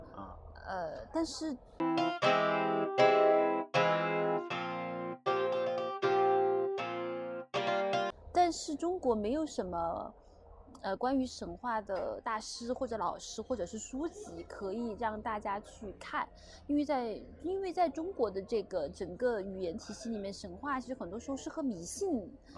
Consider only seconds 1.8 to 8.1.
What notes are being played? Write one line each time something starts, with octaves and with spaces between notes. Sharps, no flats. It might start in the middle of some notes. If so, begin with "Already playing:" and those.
Already playing: E3 C4 E4
F4
E3 G#3 C4 E4 G4
E3 G#3 C4 E4
E3 G#3 C4 E4 F4
A#2 F3 C4 F4
A#2 F3 C4 F4 G4
G4
F4
G4
A#2 F3 C4 F4 G4
A#2 F3 C4 F4
G3 A#3 F4 G4
F4
F4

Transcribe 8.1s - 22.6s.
但是中国没有什么。呃，关于神话的大师或者老师或者是书籍，可以让大家去看，因为在因为在中国的这个整个语言体系里面，神话其实很多时候是和迷信